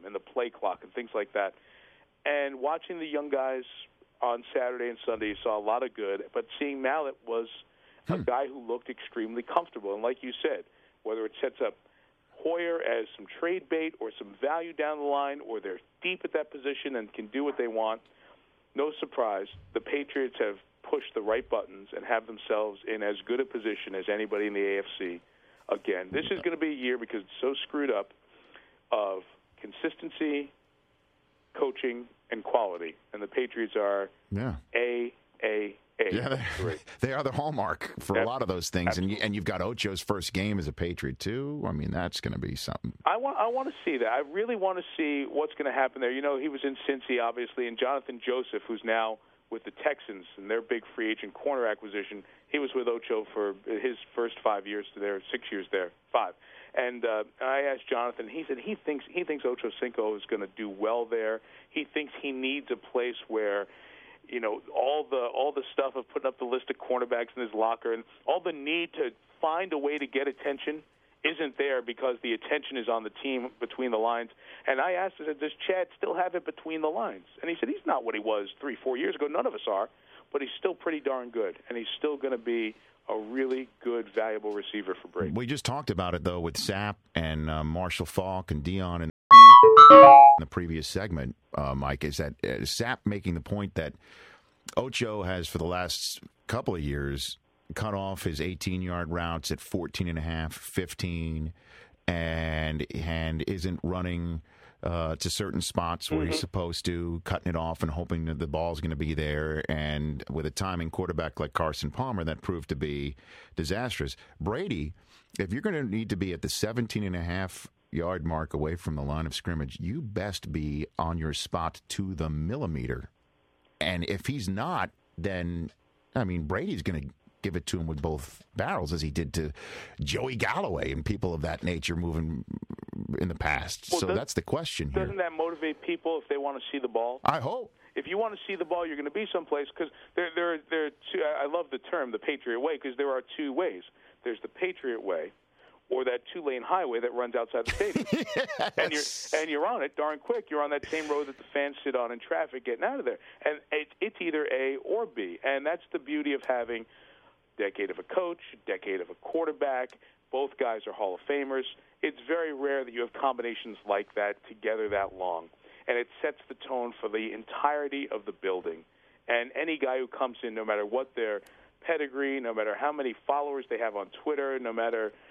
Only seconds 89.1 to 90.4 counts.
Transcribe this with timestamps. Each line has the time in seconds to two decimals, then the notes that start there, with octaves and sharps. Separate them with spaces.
89.31 C#6 B6
89.50 B5
89.63 A4
89.77 D6 E6
89.90 D#4 C#5 C#6
90.02 F5 G#5